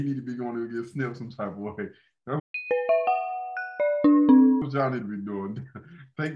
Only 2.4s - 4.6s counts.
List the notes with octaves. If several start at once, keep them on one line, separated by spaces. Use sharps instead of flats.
D#7
B4
E5
F#5
F#6
D5
D4
C4